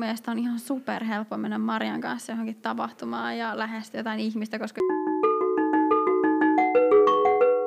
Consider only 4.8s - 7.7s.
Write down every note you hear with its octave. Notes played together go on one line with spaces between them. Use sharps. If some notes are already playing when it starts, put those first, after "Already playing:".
Already playing: F#4
D#4
D#4
A4
F#4
D#4
D#4
A4
F#4
D#4
D#4
F#5
B4
G#4
C#6
F#5
B4